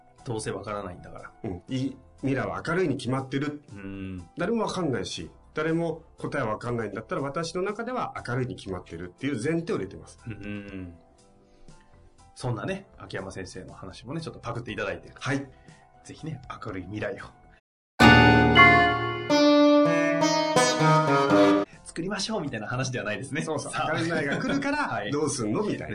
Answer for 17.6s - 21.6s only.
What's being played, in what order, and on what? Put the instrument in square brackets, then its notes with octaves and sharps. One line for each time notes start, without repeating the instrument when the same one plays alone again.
[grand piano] D#1 D#2 [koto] D4 G#4 A#5 [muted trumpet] F#5
[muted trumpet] F4 [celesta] C#6 C7 F#7
[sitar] D4
E3
D#4
B3
D#3
C#3
G2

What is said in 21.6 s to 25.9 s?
作りましょうみたいな話ではないですね。そうそう。さあ明るい未来が来るかはら、いどうすんのみたいな。